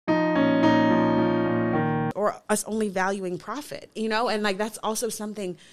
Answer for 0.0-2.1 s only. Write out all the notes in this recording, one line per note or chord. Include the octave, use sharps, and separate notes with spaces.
F3 D#4
A#2 C#4
A#2 D#4
F3
F3
A#2
D#3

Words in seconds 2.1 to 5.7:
or us only valuing profit you know? And like that's also something